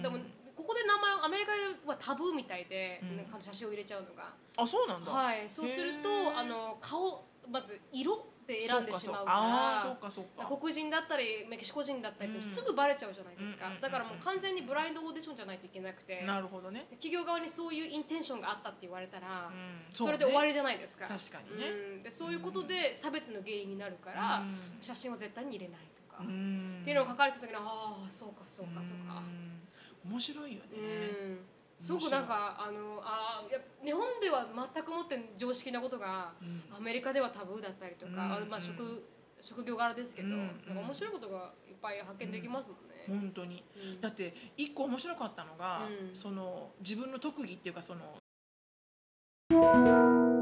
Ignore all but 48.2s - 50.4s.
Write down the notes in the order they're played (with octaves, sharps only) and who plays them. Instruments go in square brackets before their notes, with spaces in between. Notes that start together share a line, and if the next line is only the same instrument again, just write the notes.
[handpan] E4
B4
B3
A#4